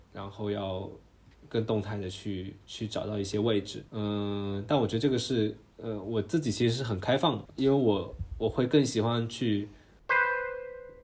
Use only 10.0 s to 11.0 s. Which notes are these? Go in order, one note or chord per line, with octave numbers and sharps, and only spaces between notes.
B4 C5